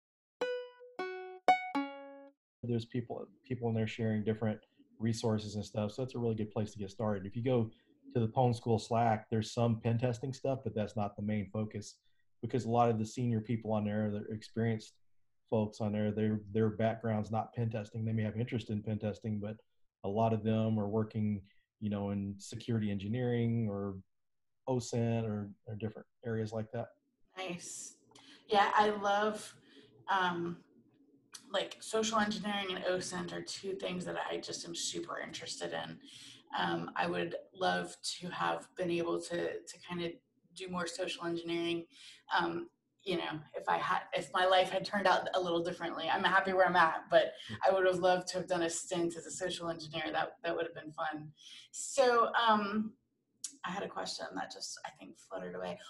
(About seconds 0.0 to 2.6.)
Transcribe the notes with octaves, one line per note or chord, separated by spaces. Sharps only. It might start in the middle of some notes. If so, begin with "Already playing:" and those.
B4
F#4
F#5
C#4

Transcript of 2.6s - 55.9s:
There's people people in there sharing different resources and stuff. So it's a really good place to get started. If you go to the Pwn School Slack, there's some pen testing stuff, but that's not the main focus because a lot of the senior people on there, they're experienced folks on there, their their background's not pen testing. They may have interest in pen testing, but a lot of them are working, you know, in security engineering or OSINT or, or different areas like that. Nice. Yeah, I love um, like social engineering and OSINT are two things that I just am super interested in. Um, I would love to have been able to to kind of do more social engineering. Um, you know, if I had, if my life had turned out a little differently, I'm happy where I'm at, but I would have loved to have done a stint as a social engineer. That, that would have been fun. So, um, I had a question that just, I think, fluttered away.